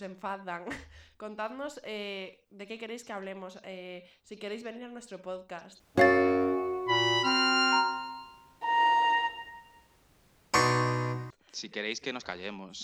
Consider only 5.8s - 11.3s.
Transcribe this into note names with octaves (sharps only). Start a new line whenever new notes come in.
F#2 F#4 C#5 F5 A6
A#2 B5
C4 F6
A#5 C6
A#5
B2 D4 D#4 C6 C#6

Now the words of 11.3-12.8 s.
queráis. Si queréis que nos callemos.